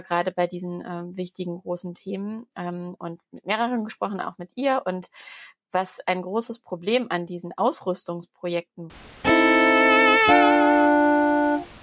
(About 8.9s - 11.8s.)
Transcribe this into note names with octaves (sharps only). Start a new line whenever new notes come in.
C4 D#4 E4 A4
D4 F4 F5 G5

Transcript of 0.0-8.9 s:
gerade bei diesen äh, wichtigen großen Themen ähm, und mit mehreren gesprochen, auch mit ihr. Und was ein großes Problem an diesen Ausrüstungsprojekten